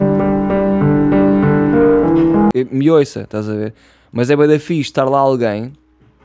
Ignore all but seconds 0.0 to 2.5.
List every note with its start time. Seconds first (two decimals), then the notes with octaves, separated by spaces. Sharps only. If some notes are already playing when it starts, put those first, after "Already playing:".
Already playing: D3 G3
0.19 G3
0.50 G3
0.81 D3
1.12 G3
1.43 D3
1.73 A#3
2.03 E3
2.34 G#3